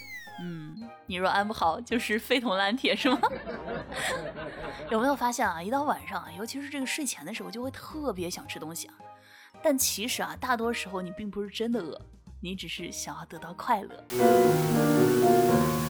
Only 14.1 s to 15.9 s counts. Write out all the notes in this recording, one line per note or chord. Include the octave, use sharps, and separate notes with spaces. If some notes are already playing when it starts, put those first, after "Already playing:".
Already playing: B2
F#3 A#3 F4 B4
D#3
A#3 D4
B2
A#3 F4
D#2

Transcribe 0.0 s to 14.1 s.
嗯，你若安不好，就是废铜烂铁，是吗？有没有发现啊？一到晚上，尤其是这个睡前的时候，就会特别想吃东西啊。但其实啊，大多时候你并不是真的饿，你只是想要得到快乐。